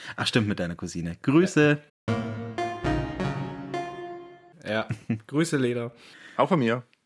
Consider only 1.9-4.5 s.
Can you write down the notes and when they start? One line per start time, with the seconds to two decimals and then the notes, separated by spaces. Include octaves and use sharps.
2.08 A2 A#3
2.58 F4
2.84 A#1 C#3 D#4
3.20 C#3 F#3
3.74 F4